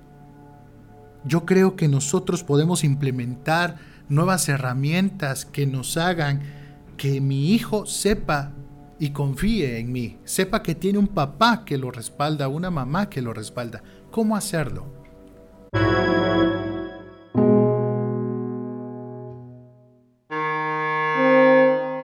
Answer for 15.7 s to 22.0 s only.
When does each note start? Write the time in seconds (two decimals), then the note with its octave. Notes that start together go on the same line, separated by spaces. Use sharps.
15.72 A#1 G#2 F#3 E4 F#4 G#6
17.34 B2 G#3
20.31 D#3
21.17 C4